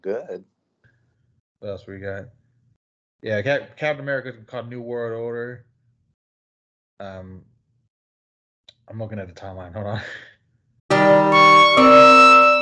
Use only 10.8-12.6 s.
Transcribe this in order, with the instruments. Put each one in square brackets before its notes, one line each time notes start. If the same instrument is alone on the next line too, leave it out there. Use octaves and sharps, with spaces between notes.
[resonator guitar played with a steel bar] D#3 G3 G4
[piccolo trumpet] C#6
[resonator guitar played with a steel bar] C4 A#4 D5 [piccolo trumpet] E6